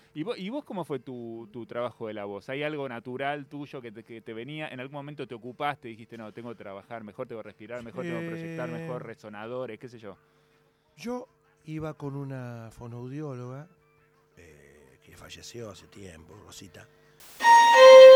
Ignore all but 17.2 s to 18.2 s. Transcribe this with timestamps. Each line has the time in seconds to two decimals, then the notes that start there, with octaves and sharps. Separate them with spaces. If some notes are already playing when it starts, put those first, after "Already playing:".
17.41 A#5
17.75 C5